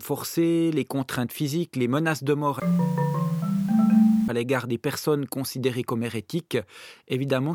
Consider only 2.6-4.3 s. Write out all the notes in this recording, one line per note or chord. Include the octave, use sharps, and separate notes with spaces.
F3
D3
D3
E3
G3
A3
G3
A3